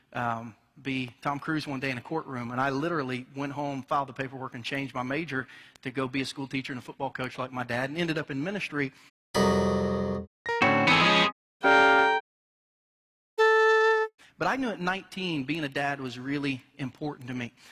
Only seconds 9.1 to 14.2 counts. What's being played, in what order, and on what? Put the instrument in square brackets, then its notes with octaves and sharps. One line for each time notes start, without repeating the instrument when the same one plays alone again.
[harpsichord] C2 F2 F#3 D#4 A#4 B5
[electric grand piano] A#4 A#6
[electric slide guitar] A2 C4 F#4 [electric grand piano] D3 C#4 C#5
[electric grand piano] G#1 C#7 D#7 [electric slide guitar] E3 C4 A4 [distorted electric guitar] B3 G#4
[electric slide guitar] F3 G#3 C#4 [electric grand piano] D#5
[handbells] C#4 G4 D5 [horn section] A4 A#5 [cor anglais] F5 [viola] G5
[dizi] A4